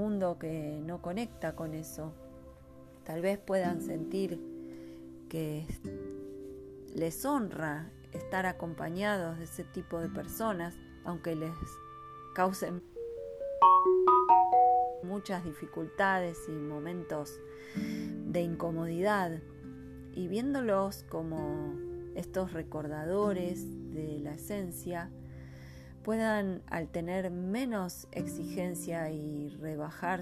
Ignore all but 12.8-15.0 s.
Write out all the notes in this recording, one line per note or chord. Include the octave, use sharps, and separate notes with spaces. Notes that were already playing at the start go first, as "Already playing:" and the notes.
Already playing: F4
A#4
C#5
C#5
F#4 A#5 C#6
F#4
F4 B5 D#6
F4 F#5 A#5
B4 F#5
B4